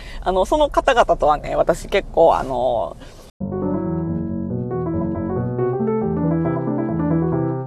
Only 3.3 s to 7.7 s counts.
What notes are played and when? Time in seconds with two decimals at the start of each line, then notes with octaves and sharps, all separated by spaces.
3.40 G1
3.52 F#4
3.62 F#3 D4
3.74 E4
3.84 E2
4.06 F#1
4.28 F#1
4.50 B2
4.71 E2 F#4
4.86 E4
4.93 F#1
5.01 E4
5.15 F#1 E4
5.29 F#4
5.36 B2
5.58 C3 F#4
5.73 G4
5.80 A3
5.87 A4
6.01 E2 G4
6.17 D4
6.23 E3
6.31 E4
6.45 C3 E4
6.56 E4
6.67 A3 D4
6.78 E4
6.89 E2 E4
6.99 D4
7.10 E3 E4
7.22 F#4
7.32 C3 E4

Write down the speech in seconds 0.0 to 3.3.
あの、その方々とはね、私結構あの、